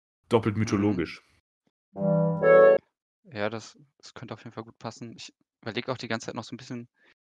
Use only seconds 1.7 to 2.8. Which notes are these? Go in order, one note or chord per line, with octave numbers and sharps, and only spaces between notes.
G2 E3 G3
E2 B2 G3 A4 C#5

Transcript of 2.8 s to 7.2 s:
Ja, das, das könnte auf jeden Fall gut passen. Ich überlege auch die ganze Zeit noch so ein bisschen,